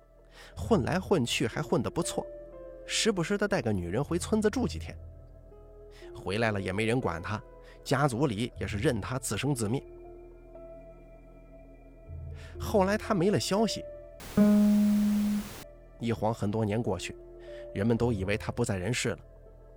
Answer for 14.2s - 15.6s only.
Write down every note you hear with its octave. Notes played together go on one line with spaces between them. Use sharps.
G#3